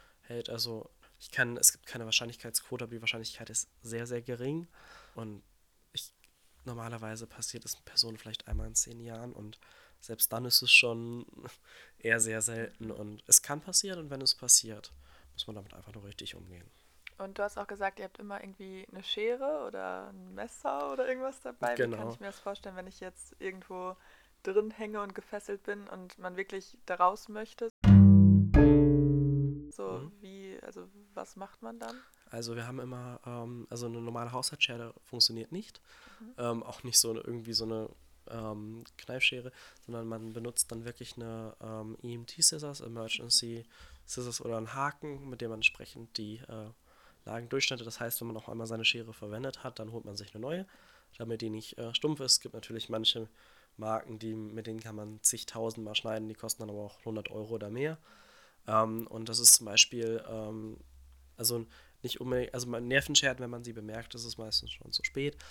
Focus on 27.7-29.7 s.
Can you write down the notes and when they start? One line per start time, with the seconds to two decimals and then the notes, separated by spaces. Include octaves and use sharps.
27.84 G2 E3
28.54 A#1 C#3 D4 A4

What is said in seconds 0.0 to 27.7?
hält. Also ich kann, es gibt keine Wahrscheinlichkeitsquote, aber die Wahrscheinlichkeit ist sehr, sehr gering. Und ich, normalerweise passiert es Personen vielleicht einmal in zehn Jahren und selbst dann ist es schon eher sehr selten. Und es kann passieren und wenn es passiert, muss man damit einfach nur richtig umgehen. Und du hast auch gesagt, ihr habt immer irgendwie eine Schere oder ein Messer oder irgendwas dabei. Genau. Wie kann ich mir das vorstellen, wenn ich jetzt irgendwo drin hänge und gefesselt bin und man wirklich da raus möchte?